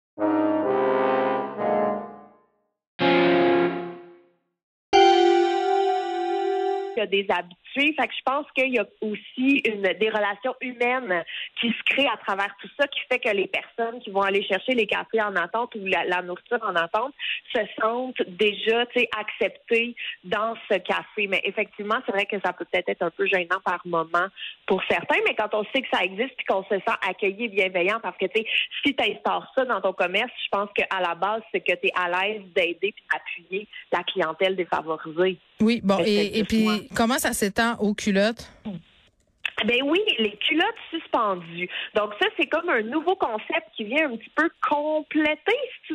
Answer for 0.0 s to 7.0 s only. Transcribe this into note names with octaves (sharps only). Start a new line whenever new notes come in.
C#2 G#2 D4 D#4
C#2 C3 C4 G4 B4
B1 A#2 D3 G#3
F3 C#4
F4 G4 F#5 G5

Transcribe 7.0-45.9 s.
y a des fait que je pense qu'il y a aussi une des relations humaines qui se créent à travers tout ça, qui fait que les personnes qui vont aller chercher les cafés en attente ou la, nourriture en attente se sentent déjà, acceptées dans ce café. Mais effectivement, c'est vrai que ça peut peut-être être un peu gênant par moment pour certains, mais quand on sait que ça existe puis qu'on se sent accueilli et bienveillant, parce que tu sais, si tu instaures ça dans ton commerce, je pense qu'à la base, c'est que tu es à l'aise d'aider puis d'appuyer la clientèle défavorisée. Oui, bon, et, et puis comment ça s'étend aux culottes? Ben oui, les culottes suspendues. Donc ça, c'est comme un nouveau concept qui vient un petit peu compléter, si tu